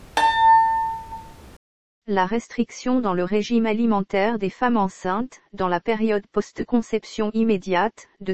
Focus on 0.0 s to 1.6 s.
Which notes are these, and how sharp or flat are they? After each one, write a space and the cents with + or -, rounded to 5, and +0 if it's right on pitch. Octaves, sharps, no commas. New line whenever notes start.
A5 +35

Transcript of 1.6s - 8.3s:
La restriction dans le régime alimentaire des femmes enceintes, dans la période post-conception immédiate, de